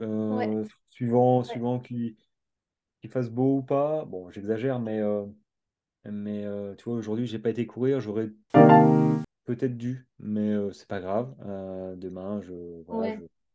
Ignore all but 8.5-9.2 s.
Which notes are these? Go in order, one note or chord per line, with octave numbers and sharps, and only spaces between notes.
C3 D#3 A#3 D5 F5
F5 A5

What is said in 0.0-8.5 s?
Ouais, euh, suivant, ouais, suivant qu'il qu'il fasse beau ou pas. Bon, j'exagère, mais, euh, mais euh, tu vois, aujourd'hui, j'ai pas été courir, j'aurais